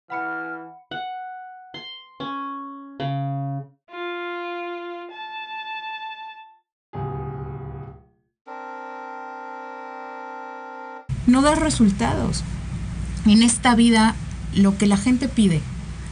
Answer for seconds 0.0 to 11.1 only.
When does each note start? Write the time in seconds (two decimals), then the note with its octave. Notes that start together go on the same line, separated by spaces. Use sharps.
0.10 E3 F#5 B5 F6 C#7
0.91 F#5
1.74 C6
2.20 C#4
3.00 C#3
3.91 F4
5.12 A5
6.93 D1 C#2 B2 G4 G#4
8.47 C4 D4 A#4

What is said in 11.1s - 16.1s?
no das resultados. En esta vida, lo que la gente pide,